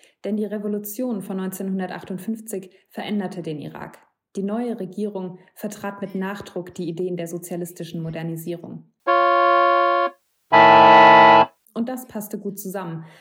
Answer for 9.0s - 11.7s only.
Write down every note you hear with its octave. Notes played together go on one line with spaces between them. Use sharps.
F4 C#5
A2 D#3 E5 G#5 A5 B5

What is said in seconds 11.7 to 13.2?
Und das passte gut zusammen,